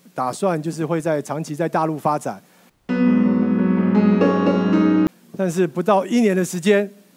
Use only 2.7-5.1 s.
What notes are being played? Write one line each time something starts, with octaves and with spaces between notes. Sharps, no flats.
F#3 B3
G#2
F#3
F#3
F#3
G#2
G#2 G#3
G#2
C#4
G#2
F#3 C#4
G#2
D#4
G#2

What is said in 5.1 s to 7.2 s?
但是不到一年的时间